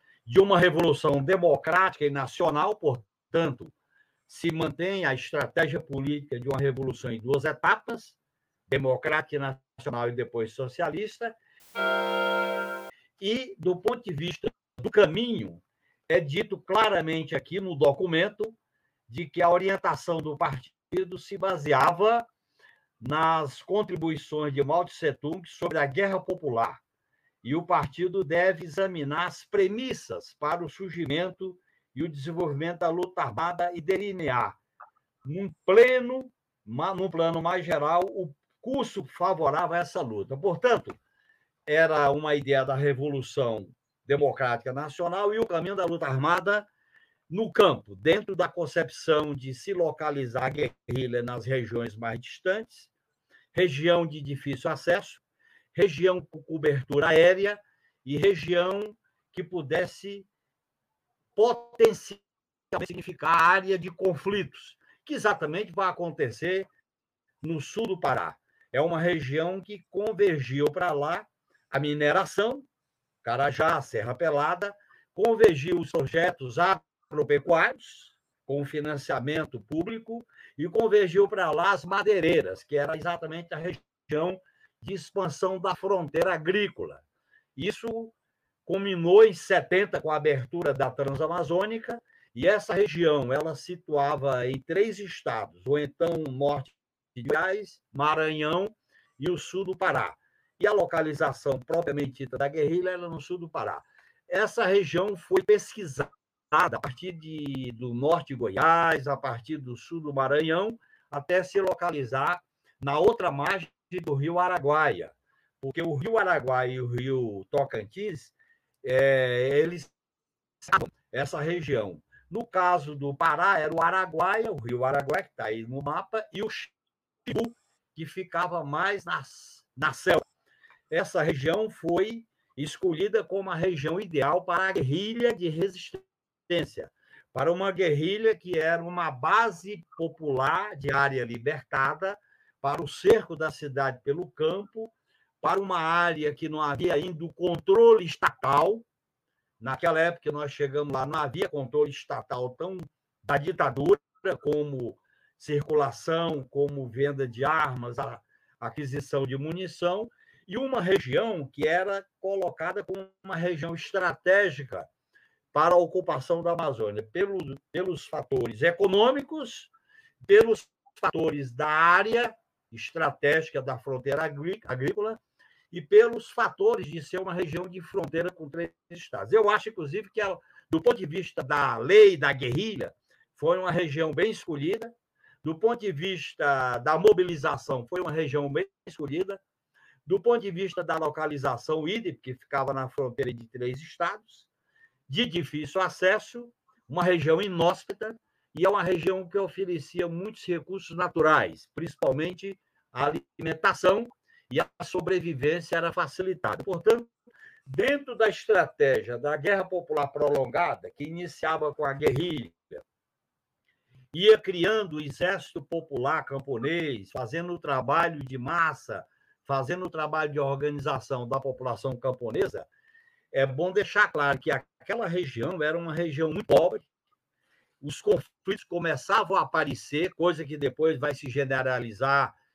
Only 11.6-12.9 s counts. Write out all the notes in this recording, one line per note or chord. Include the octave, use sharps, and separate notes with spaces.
G3 F4 A#4 C5 E5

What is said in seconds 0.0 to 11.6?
de uma revolução democrática e nacional, portanto, se mantém a estratégia política de uma revolução em duas etapas, democrática e nacional e depois socialista,